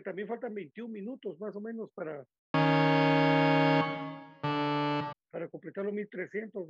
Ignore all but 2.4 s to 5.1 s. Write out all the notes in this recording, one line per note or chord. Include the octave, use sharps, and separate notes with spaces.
D#3 C#4
D3